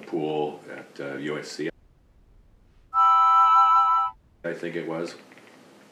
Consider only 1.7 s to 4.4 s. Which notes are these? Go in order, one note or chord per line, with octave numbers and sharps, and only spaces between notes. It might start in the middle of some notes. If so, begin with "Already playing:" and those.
G5 A5 B5 E6